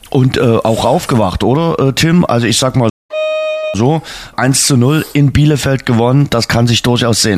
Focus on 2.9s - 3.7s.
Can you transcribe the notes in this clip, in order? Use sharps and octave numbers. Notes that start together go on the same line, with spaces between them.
D#5